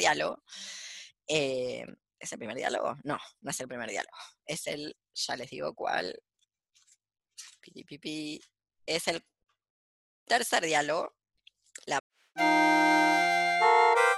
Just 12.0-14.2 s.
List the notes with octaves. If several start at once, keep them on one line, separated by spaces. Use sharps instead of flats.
F3 D#4 F5 G5
F#4 A4 A#4
B4 C5 F5 G5 D6